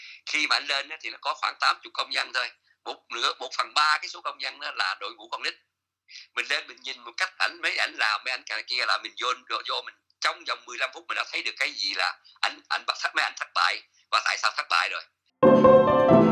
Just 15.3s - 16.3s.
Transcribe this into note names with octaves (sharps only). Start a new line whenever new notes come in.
D3 F#3 A3 D4 C5
C5
D5
C3 E3 A3 E5